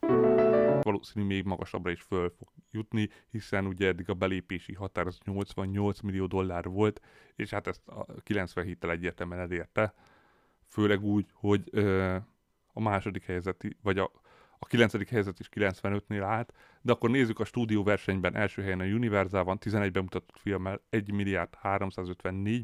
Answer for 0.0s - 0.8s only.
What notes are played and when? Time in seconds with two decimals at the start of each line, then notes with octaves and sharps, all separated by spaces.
0.03 E4
0.09 B2 A3 F#4
0.24 E5
0.38 E5
0.53 D5
0.68 C#3